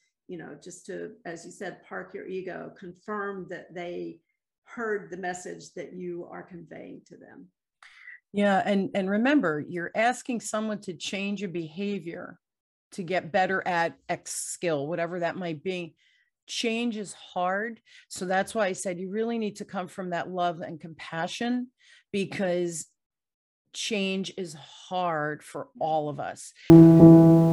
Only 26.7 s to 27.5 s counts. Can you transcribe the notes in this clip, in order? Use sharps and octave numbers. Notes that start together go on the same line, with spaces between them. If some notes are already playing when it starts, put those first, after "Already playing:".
Already playing: E3
E3